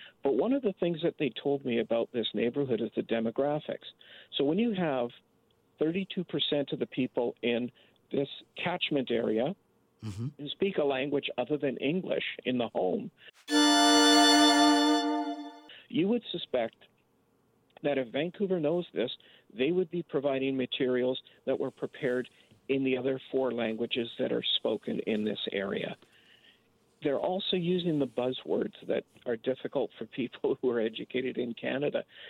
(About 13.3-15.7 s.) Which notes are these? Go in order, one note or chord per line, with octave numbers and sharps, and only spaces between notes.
D4 A#4 F5 F#6 A6